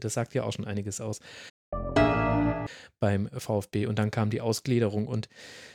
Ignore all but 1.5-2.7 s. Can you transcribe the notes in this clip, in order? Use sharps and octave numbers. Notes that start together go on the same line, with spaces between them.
F1 D5
A1 A#2 A#3 D4 G#4 E5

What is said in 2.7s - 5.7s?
beim VfB. Und dann kam die Ausgliederung und